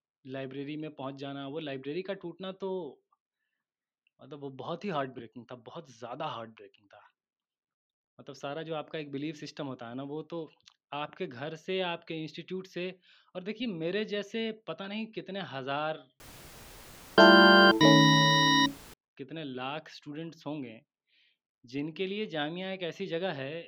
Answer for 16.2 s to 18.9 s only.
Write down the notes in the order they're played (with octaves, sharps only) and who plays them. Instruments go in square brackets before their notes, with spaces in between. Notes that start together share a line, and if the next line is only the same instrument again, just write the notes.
[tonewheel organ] G3 F4 G6 [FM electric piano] A3 E4 A4
[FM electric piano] D#3 A3 C#4 [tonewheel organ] B5 A#6